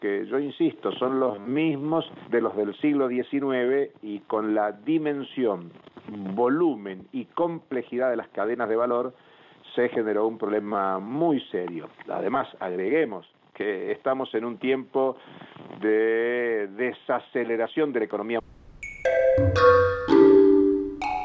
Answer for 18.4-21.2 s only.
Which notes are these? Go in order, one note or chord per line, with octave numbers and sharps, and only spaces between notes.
C#7
C5 E5
F#2
B4 C#6 D#6 F6 G6 A6
C#4 D4 E4 G4
F#5 G#5